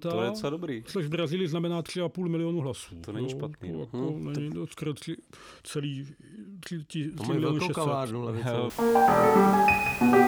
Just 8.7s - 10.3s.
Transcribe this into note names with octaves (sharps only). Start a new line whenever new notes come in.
A#3
G5
E1
A4
G3
G#5
D#7
D#7
B2
G4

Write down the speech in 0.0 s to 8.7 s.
To je docela dobrý. Což v Brazílii znamená 3,5 milionu hlasů. To není špatný. No, jako, hmm. není to skoro tři, celý 3, 3, 3 miliony velkou kavárnu levicovou.